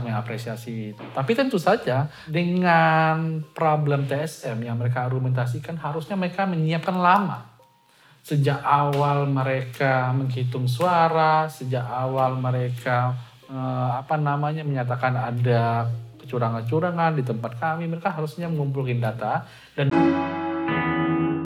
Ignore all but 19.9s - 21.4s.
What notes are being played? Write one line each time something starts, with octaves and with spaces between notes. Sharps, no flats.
F#2 E3 C#4 E4 E5
E2 D#3 B3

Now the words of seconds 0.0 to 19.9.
mengapresiasi itu. Tapi tentu saja dengan problem TSM yang mereka argumentasikan harusnya mereka menyiapkan lama sejak awal mereka menghitung suara, sejak awal mereka eh, apa namanya menyatakan ada kecurangan-curangan di tempat kami, mereka harusnya mengumpulkan data dan